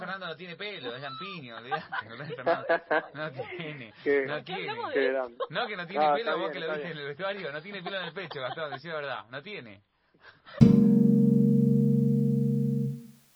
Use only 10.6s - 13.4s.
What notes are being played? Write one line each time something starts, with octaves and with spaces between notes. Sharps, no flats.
C#3 F#3 G#3 A#3